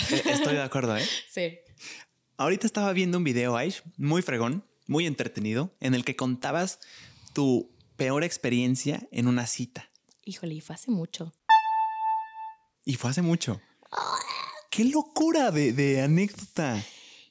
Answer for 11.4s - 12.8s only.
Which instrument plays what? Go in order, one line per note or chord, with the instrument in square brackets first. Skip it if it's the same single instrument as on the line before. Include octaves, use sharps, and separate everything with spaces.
[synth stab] A5